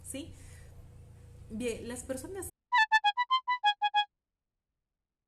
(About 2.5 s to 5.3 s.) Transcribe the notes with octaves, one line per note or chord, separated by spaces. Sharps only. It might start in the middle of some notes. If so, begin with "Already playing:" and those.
B5
A5
A5
G#5
B5
C6
B5
G#5
G#5
G#5